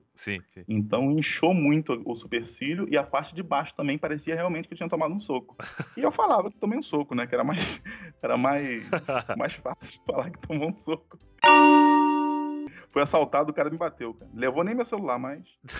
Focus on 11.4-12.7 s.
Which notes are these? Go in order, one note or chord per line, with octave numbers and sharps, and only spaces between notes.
D4 F#4 D5 A#5